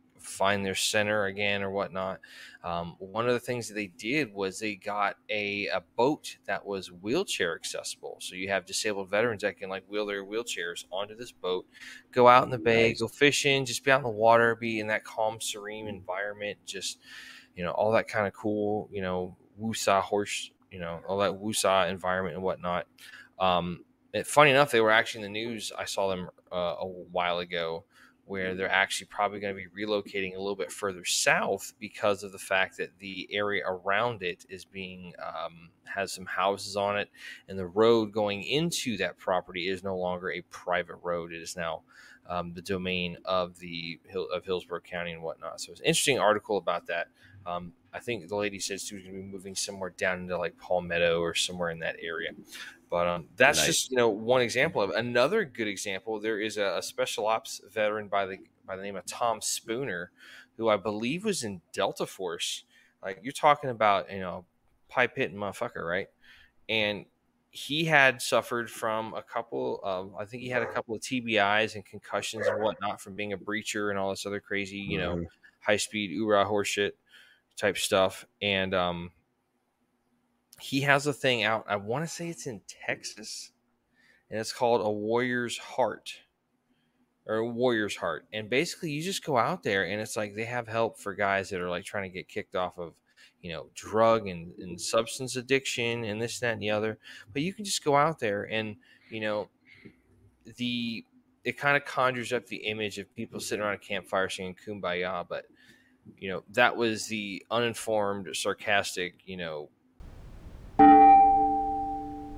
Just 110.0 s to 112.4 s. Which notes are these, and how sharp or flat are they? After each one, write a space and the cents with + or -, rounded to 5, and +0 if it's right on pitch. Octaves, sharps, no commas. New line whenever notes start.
D4 +0 A4 -10 G5 +0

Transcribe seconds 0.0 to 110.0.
find their center again or whatnot. Um, one of the things that they did was they got a, a boat that was wheelchair accessible. So you have disabled veterans that can like wheel their wheelchairs onto this boat, go out in the bay, Nice. go fishing, just be out in the water, be in that calm, serene environment, just you know all that kind of cool, you know, woosah horse, you know, all that woosah environment and whatnot. Um, it, funny enough, they were actually in the news. I saw them uh, a while ago where they're actually probably going to be relocating a little bit further south because of the fact that the area around it is being um, has some houses on it, and the road going into that property is no longer a private road. It is now um, the domain of the of Hillsborough County and whatnot. So it's an interesting article about that. Um, I think the lady said she was going to be moving somewhere down into like Palmetto or somewhere in that area. But um, that's Nice. just you know one example of another good example. There is a, a special ops veteran by the by the name of Tom Spooner, who I believe was in Delta Force. Like you're talking about, you know, pipe hitting motherfucker, right? And he had suffered from a couple of, I think he had a couple of TBIs and concussions and whatnot from being a breacher and all this other crazy, you know, Mhm. high speed hoorah horseshit type stuff. And um, he has a thing out. I want to say it's in Texas, and it's called a Warrior's Heart or Warrior's Heart. And basically, you just go out there, and it's like they have help for guys that are like trying to get kicked off of, you know, drug and, and substance addiction and this, that, and the other. But you can just go out there, and you know, the it kind of conjures up the image of people sitting around a campfire singing "Kumbaya," but you know that was the uninformed, sarcastic, you know,